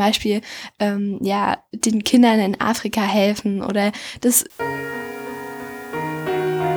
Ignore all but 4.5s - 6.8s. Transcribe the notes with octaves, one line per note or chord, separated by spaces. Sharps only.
C#3 A#4
B3
B3
B3
D#3 A#4
D#3 F#4
D#3 F4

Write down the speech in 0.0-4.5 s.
Beispiel ähm, ja den Kindern in Afrika helfen oder das